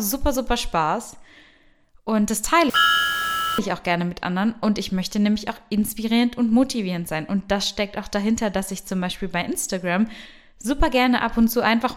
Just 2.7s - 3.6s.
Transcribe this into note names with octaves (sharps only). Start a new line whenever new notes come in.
E6 F6 G#6 F#7 G7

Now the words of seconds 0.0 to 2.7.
super, super Spaß. Und das teile